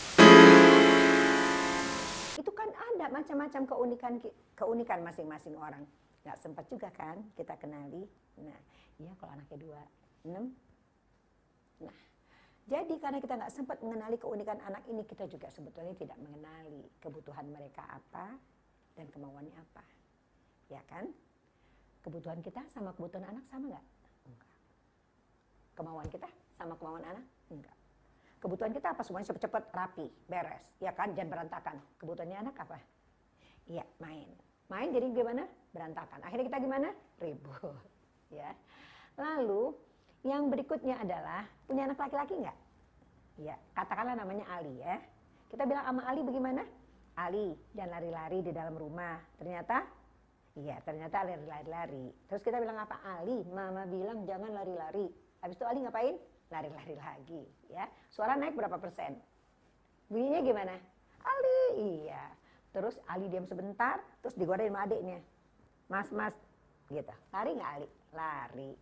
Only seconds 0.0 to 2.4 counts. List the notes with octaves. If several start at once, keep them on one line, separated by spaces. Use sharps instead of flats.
F3 G#3 A3 C#4 E4 G#4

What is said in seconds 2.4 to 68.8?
itu kan ada macam-macam keunikan keunikan masing-masing orang. Nggak sempat juga kan kita kenali. Nah, iya kalau anaknya dua, enam. Nah, jadi karena kita nggak sempat mengenali keunikan anak ini, kita juga sebetulnya tidak mengenali kebutuhan mereka apa dan kemauannya apa. Ya kan? Kebutuhan kita sama kebutuhan anak sama nggak? Enggak. Kemauan kita sama kemauan anak? Enggak. Kebutuhan kita apa? Semuanya cepet-cepet, rapi, beres. Ya kan? Jangan berantakan. Kebutuhannya anak apa? Iya, main. Main jadi gimana? Berantakan. Akhirnya kita gimana? Ribut. ya. Lalu, yang berikutnya adalah, punya anak laki-laki nggak? Ya, katakanlah namanya Ali ya. Kita bilang sama Ali bagaimana? Ali, jangan lari-lari di dalam rumah. Ternyata Iya, ternyata Ali lari-lari. Terus kita bilang apa? Ali, mama bilang jangan lari-lari. Habis itu Ali ngapain? Lari-lari lagi, ya. Suara naik berapa persen? Bunyinya gimana? Ali, iya. Terus Ali diam sebentar, terus digodain sama adiknya. Mas, mas, gitu. Lari nggak Ali? Lari,